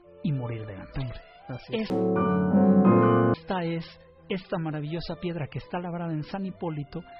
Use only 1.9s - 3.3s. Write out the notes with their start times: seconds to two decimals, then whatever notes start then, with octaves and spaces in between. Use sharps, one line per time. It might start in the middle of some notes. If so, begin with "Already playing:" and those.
Already playing: A2 F#3 A3 C4
2.16 F#2 D3 A3 D6 F#6
2.51 G2 D3 F#3 C4
2.85 A#2 A3 C4 C6 D#6
3.02 D6 F#6